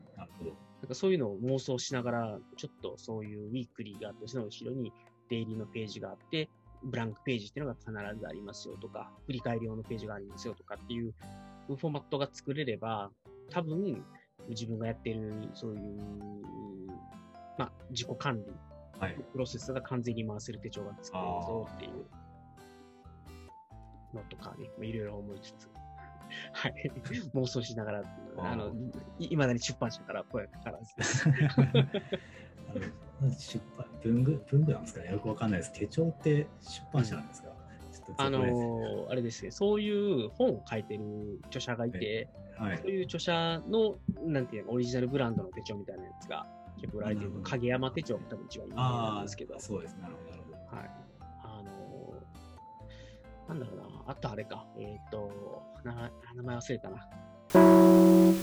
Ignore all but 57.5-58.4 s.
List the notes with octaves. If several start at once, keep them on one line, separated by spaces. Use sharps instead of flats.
F#3 E4